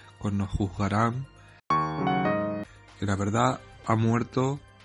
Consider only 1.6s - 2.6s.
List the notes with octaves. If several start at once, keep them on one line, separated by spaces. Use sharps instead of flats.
D#2 C#6
C#3 F#3
F#5
G#2 D#5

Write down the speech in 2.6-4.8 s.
que la verdad ha muerto